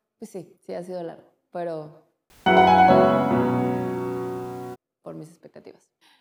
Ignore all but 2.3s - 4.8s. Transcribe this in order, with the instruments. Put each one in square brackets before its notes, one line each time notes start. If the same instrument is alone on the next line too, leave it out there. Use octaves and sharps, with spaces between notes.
[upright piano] F#2 F#3 E4 G#4 B4 [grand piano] F#5
[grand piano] F#5
G#5
F#5
[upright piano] C#3 G#3 B3 F#4 E5 [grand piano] C#5
[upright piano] B2 F#3 C#4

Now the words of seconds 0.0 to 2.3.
pues sí, sí ha sido largo, pero